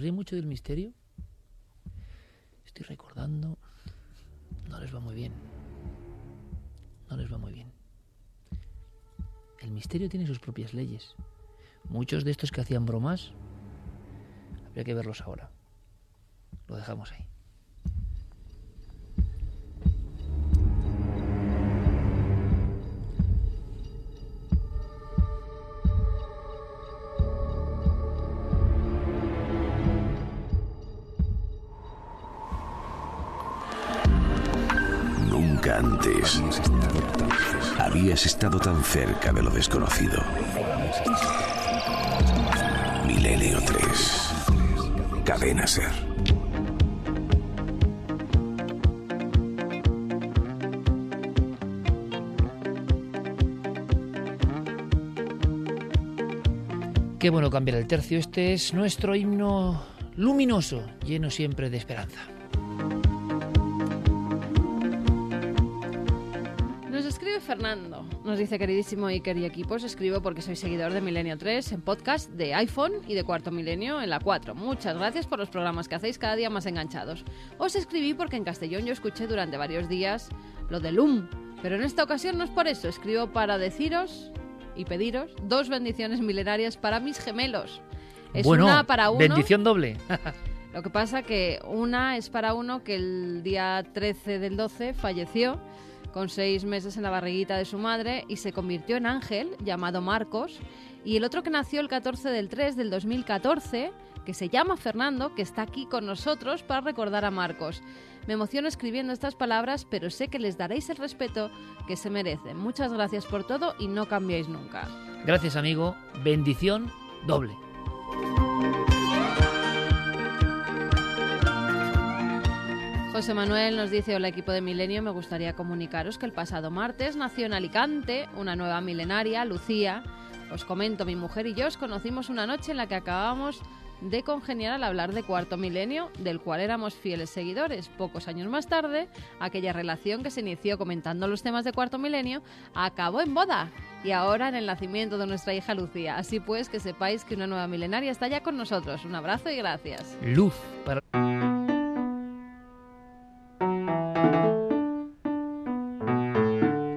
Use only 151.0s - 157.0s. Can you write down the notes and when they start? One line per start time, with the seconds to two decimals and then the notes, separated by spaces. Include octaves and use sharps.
151.14 B2
151.41 B3
151.68 D4
151.96 B3
153.61 F#3
153.87 E3
154.15 E3
154.24 D3
154.33 E3
154.43 A3
154.70 D4
155.25 D4
155.66 B3
156.00 A2
156.07 B2
156.35 A2
156.62 D3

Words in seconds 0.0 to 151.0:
ríe mucho del misterio, estoy recordando, no les va muy bien. No les va muy bien. El misterio tiene sus propias leyes. Muchos de estos que hacían bromas, habría que verlos ahora. Lo dejamos ahí. Nunca antes habías estado tan cerca de lo desconocido. Milenio 3. Cadena Ser. Qué bueno cambiar el tercio. Este es nuestro himno luminoso, lleno siempre de esperanza. Fernando. Nos dice, queridísimo Iker y equipos, escribo porque soy seguidor de Milenio 3 en podcast de iPhone y de Cuarto Milenio en la 4. Muchas gracias por los programas que hacéis cada día más enganchados. Os escribí porque en Castellón yo escuché durante varios días lo de LUM, pero en esta ocasión no es por eso. Escribo para deciros y pediros dos bendiciones milenarias para mis gemelos. Es bueno, una para uno. bendición doble. Lo que pasa que una es para uno que el día 13 del 12 falleció con seis meses en la barriguita de su madre y se convirtió en ángel llamado Marcos. Y el otro que nació el 14 del 3 del 2014, que se llama Fernando, que está aquí con nosotros para recordar a Marcos. Me emociono escribiendo estas palabras, pero sé que les daréis el respeto que se merecen. Muchas gracias por todo y no cambiéis nunca. Gracias, amigo. Bendición doble. José Manuel nos dice, hola equipo de Milenio, me gustaría comunicaros que el pasado martes nació en Alicante una nueva milenaria, Lucía. Os comento, mi mujer y yo os conocimos una noche en la que acabábamos de congeniar al hablar de Cuarto Milenio, del cual éramos fieles seguidores. Pocos años más tarde, aquella relación que se inició comentando los temas de Cuarto Milenio acabó en boda y ahora en el nacimiento de nuestra hija Lucía. Así pues, que sepáis que una nueva milenaria está ya con nosotros. Un abrazo y gracias. Luz para